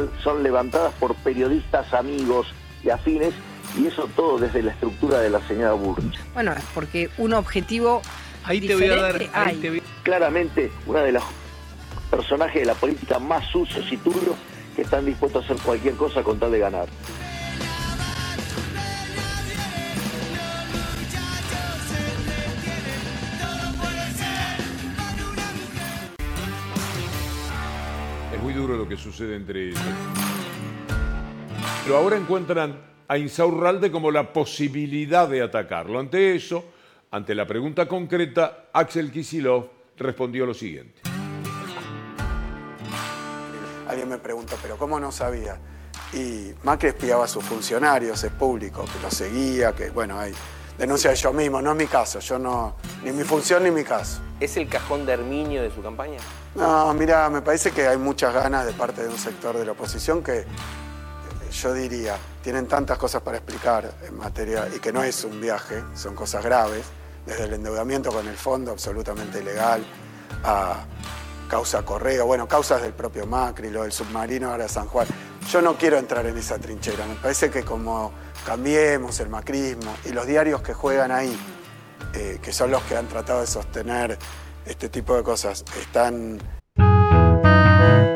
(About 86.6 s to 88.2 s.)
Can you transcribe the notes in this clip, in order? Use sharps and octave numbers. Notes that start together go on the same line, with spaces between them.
F#2 A2 G#4
E2 G#2 E3
F#2 D#4
F#2 A2
E3
G#2 C3